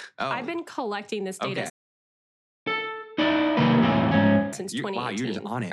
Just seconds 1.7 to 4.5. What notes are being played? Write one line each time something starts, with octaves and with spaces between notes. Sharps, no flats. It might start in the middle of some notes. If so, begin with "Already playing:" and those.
A4
D#4 E4 D5 E5
C3 D#3 G3 A#3 B4
E2 A2 E3 G3 C4 C#4
G#2 C#4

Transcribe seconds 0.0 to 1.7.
Oh. I've been collecting this data okay.